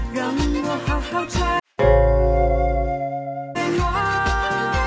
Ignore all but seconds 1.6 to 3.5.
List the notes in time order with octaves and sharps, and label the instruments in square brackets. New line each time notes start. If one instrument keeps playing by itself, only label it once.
[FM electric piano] A1 C5 [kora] C#3 [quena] F#4 [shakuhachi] F5